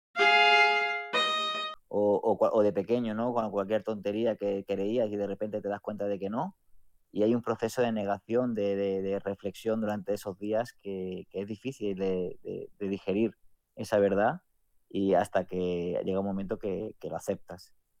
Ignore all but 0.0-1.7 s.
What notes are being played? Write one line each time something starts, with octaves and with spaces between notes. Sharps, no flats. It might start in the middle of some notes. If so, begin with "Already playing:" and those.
G#4 F5
D#5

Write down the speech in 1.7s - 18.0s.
o, de pequeño, ¿no? Con cualquier tontería que creías y de repente te das cuenta de que no. Y hay un proceso de negación, de, reflexión durante esos días que, es difícil de, digerir esa verdad y hasta que llega un momento que, lo aceptas.